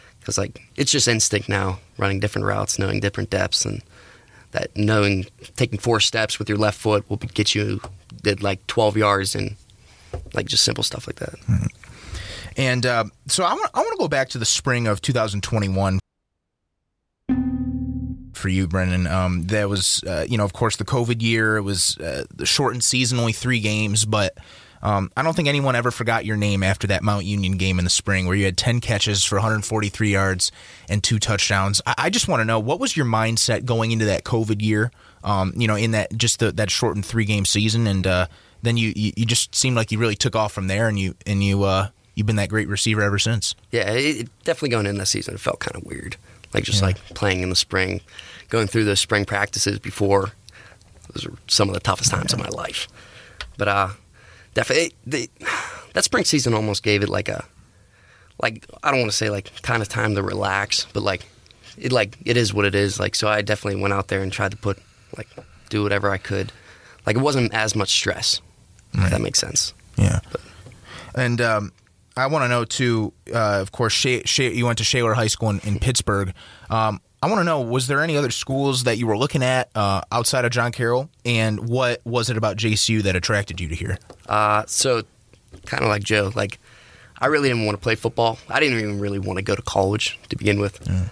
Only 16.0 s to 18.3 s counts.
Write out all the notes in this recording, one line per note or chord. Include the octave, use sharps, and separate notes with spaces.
D#1 B3 C4